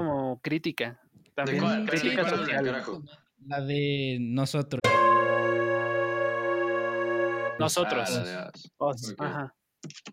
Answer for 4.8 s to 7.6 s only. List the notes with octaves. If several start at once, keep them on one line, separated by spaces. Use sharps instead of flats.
A#2 C5 C#5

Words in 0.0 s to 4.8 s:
como crítica. ¿De También cuál? ¿Pero de crítica social. La de nosotros.